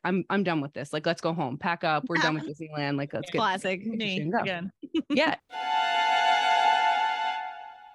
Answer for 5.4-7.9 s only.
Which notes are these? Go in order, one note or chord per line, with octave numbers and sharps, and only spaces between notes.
F5 F#5 G#5 A5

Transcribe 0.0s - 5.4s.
I'm I'm done with this. Like, let's go home, pack up, we're done with Disneyland. Like, let's get classic Me yeah.